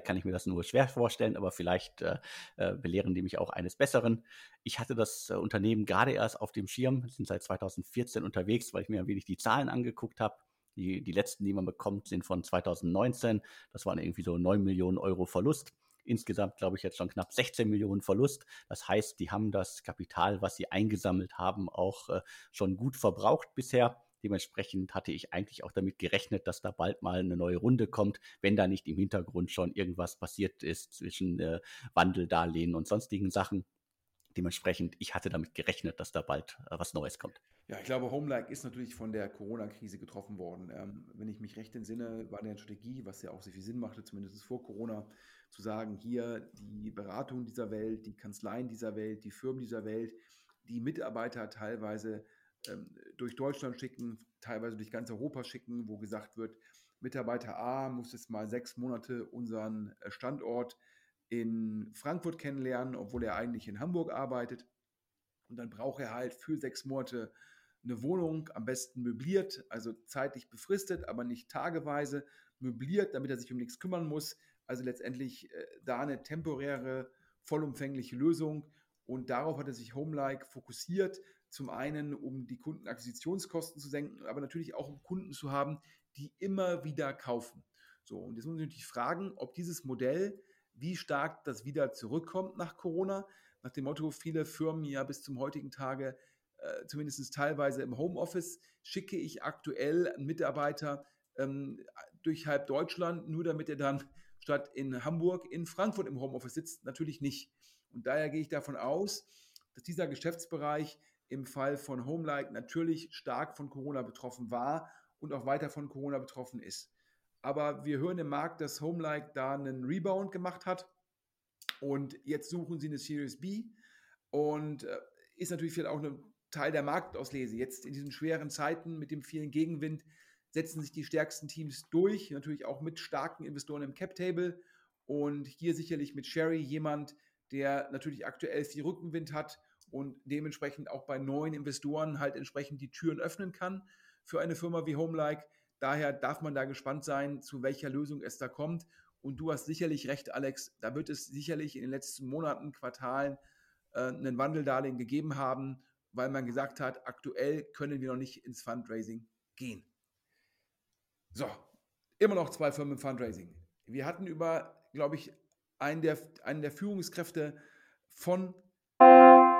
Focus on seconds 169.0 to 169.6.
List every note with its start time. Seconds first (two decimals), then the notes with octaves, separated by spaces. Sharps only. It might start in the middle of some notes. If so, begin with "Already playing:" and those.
Already playing: C4 F4